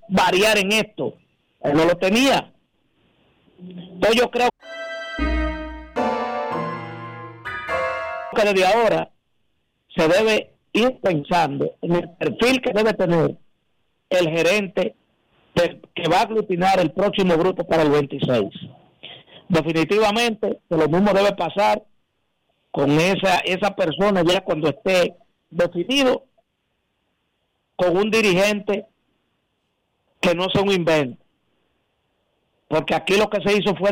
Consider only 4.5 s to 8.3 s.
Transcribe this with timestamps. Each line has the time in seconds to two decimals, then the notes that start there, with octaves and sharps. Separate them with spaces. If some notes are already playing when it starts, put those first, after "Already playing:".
4.63 E5 G6 B6
5.19 A#1 D#4
5.96 A#3 C4 B4 D5 F#5 A5
6.51 A#2 E3 C6
7.45 D#6 F#6 G#6 A6 B6 D7
7.68 C5 C#5 E5 F5 A#5 C7